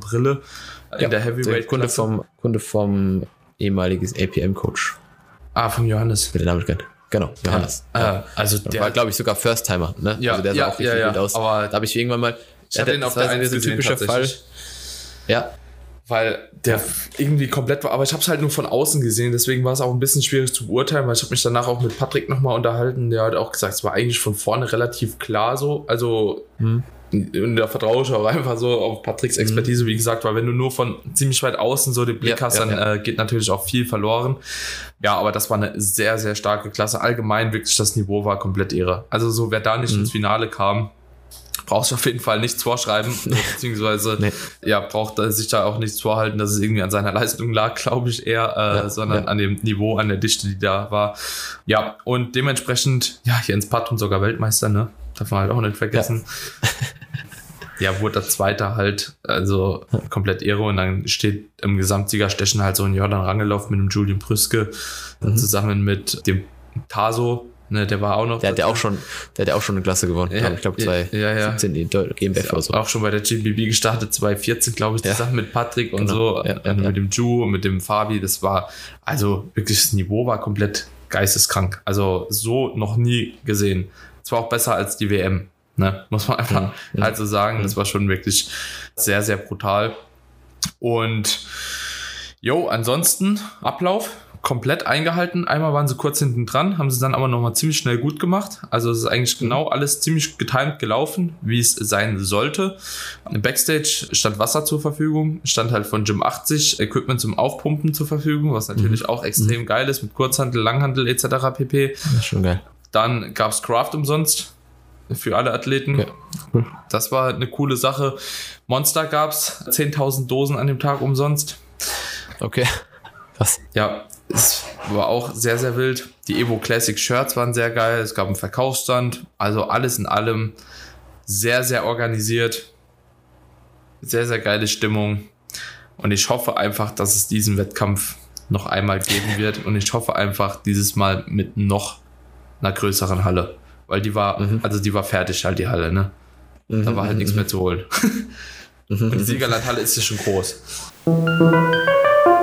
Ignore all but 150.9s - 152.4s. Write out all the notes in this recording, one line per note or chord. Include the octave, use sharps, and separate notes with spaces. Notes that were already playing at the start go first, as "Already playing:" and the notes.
E3
F6
E3
B4
G6
C#5
D5
F4